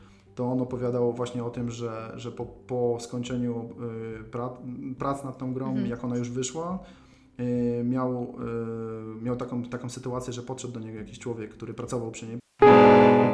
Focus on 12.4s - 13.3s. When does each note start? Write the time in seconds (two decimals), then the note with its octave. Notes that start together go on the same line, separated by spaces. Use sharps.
12.62 G#2 B2 D4 G#4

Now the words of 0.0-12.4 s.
to on opowiadał właśnie o tym, że, że po, po skończeniu pra, prac nad tą grą, Mhm. jak ona już wyszła, miał, y, miał taką, taką sytuację, że podszedł do niego jakiś człowiek, który pracował przy nim,